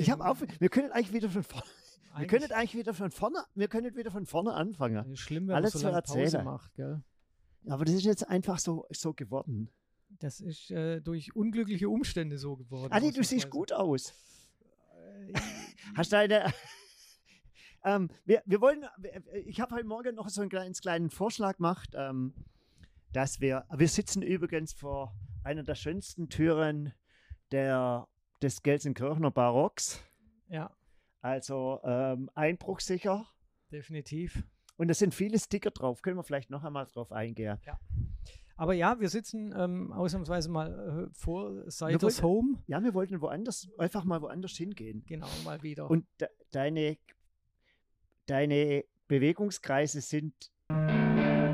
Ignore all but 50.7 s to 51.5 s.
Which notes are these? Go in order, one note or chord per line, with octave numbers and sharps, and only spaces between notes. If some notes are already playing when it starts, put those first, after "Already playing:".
Already playing: D#3
A3
D#3 D4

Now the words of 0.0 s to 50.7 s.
Ich habe auf, wir können eigentlich wieder von vorne, wir Eigentlich- können eigentlich wieder von vorne, wir können wieder von vorne anfangen. Schlimm, wenn alles man zu so lange Pause erzählen. macht, gell? Aber das ist jetzt einfach so, so geworden. Das ist äh, durch unglückliche Umstände so geworden. Adi, du siehst gut aus. Hast du eine. ähm, wir, wir wollen. Ich habe heute Morgen noch so einen kleinen, kleinen Vorschlag gemacht, ähm, dass wir. Wir sitzen übrigens vor einer der schönsten Türen der, des Gelsenkirchener Barocks. Ja, Also ähm, einbruchsicher. definitiv. Und da sind viele Sticker drauf. Können wir vielleicht noch einmal drauf eingehen? Aber ja, wir sitzen ähm, ausnahmsweise mal äh, vor Siders Home. Ja, wir wollten woanders, einfach mal woanders hingehen. Genau, mal wieder. Und de deine, deine Bewegungskreise sind